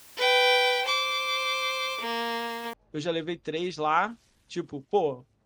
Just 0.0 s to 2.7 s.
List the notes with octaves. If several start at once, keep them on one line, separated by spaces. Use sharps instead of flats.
B4 G5
C5 D6
A#3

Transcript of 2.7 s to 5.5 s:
Eu já levei três lá. Tipo, pô,